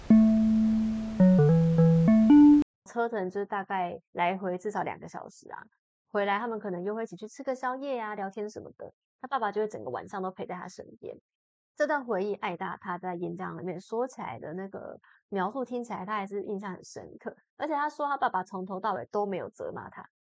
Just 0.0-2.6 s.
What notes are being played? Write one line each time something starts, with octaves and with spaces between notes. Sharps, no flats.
A3
F#3
D3
E3
E3
A3
D4